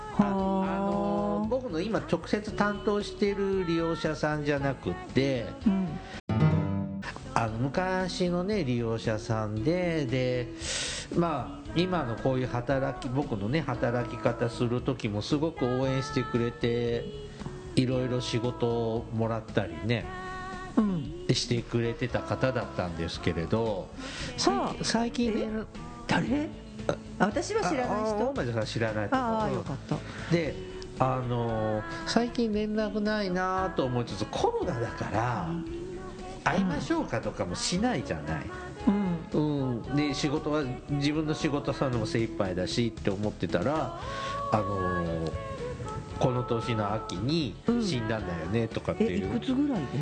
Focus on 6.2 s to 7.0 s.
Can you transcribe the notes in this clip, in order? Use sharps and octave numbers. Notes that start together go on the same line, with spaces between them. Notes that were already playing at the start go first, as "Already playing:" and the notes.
A2
D#3
G2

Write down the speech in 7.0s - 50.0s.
あの昔のね利用者さんででまあ今のこういう働き僕のね働き方する時もすごく応援してくれていろいろ仕事をもらったりねうん。してくれてた方だったんですけれど最はあ近最近ね誰？あ、私は知らないああ大人。前さん知らないああ、よかった。であのー最近連絡ないなと思いつつコロナだから会いましょうかとかもしないじゃない、うん。うん、で仕事は自分の仕事さんのも精一杯だしって思ってたらあのーこの年の秋にうん。死んだんだよねとかってえ、い、いうくつぐらい